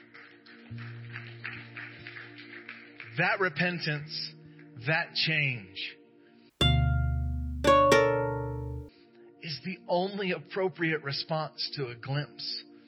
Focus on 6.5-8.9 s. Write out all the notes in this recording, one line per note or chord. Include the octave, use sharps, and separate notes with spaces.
D2 B2 F5
D4 C#5
A4 A#4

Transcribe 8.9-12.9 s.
is the only appropriate response to a glimpse